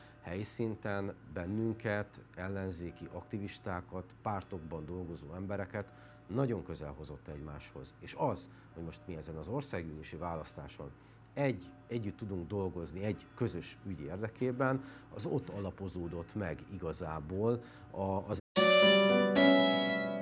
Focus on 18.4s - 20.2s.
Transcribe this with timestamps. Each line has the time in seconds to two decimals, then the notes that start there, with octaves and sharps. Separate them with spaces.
18.56 F#3 D5
18.82 G3
19.10 B3
19.36 C#4 E5